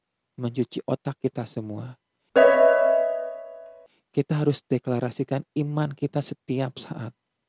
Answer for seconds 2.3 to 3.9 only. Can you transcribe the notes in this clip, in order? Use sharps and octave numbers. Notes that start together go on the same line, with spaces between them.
B4 C#5 D#5 E5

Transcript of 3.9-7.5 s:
kita harus deklarasikan iman kita setiap saat.